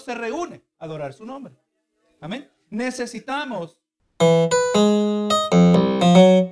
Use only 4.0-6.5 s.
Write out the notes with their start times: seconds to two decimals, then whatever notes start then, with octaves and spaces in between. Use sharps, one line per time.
4.21 E3
4.51 B4
4.75 G#3
5.30 D#5
5.52 F2
5.74 C2
6.01 F3
6.15 F#3